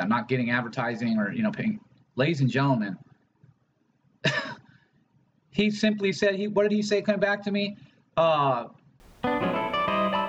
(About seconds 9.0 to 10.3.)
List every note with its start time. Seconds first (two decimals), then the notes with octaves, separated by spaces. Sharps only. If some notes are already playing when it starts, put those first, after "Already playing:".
9.24 B3 D4
9.41 F3 F#3 G#3 C#4
9.53 E4 A4
9.74 D5
9.88 G3 E4 C5 D#5
10.13 D5 A5 B5 E6